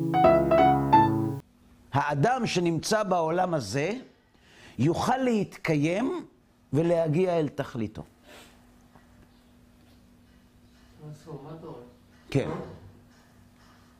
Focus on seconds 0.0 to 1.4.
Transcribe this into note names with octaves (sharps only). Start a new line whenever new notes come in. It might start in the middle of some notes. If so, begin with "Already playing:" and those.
Already playing: C#3 E3
F#5
C#2 E5
E5
C#3 F#5
A2 A5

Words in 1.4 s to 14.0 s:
האדם שנמצא בעולם הזה יוכל להתקיים ולהגיע אל תכליתו. כן.